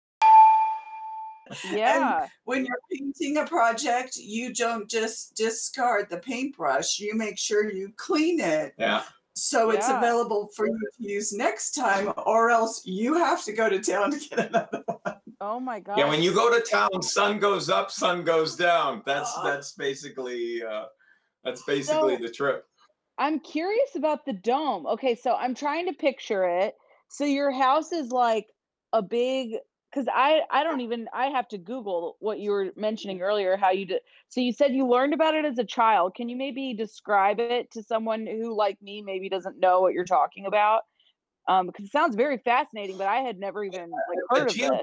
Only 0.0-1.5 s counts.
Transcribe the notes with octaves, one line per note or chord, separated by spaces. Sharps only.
A5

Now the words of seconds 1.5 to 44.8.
Yeah. when you're painting a project you don't just discard the paintbrush you make sure you clean it. Yeah. So it's available for you to use next time or else you have to go to town to get another one. Oh my god yeah when you go to town sun goes up sun goes down. That's uh, that's basically uh that's basically so, the trip I'm curious about the dome. Okay, so I'm trying to picture it. So your house is like a big because I I don't even I have to Google what you were mentioning earlier. How you did. So you said you learned about it as a child. Can you maybe describe it to someone who, like me, maybe doesn't know what you're talking about? Um, because it sounds very fascinating, but I had never even like heard a of